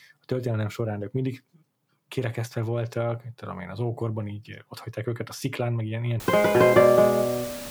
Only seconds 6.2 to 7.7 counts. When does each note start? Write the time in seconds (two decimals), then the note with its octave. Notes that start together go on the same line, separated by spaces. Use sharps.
6.28 C5
6.33 G#3
6.44 B4
6.55 B2
6.60 C5
6.76 B2 D5
6.98 G#3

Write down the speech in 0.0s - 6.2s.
a történelem során ők mindig kirekesztve voltak, tudom én, az ókorban így ott hagyták őket a sziklán, meg ilyen, ilyen